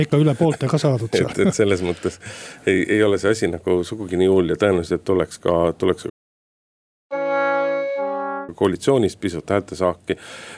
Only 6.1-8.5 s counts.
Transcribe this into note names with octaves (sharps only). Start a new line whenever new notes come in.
E3 C#4 C#5
G3 C#4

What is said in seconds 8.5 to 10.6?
ka koalitsioonis pisut häältesaaki.